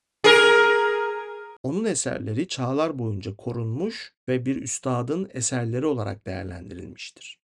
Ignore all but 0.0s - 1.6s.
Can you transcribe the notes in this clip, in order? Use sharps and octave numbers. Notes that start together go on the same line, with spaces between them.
G#4 A#4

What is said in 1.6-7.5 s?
Onun eserleri çağlar boyunca korunmuş ve bir üstadın eserleri olarak değerlendirilmiştir.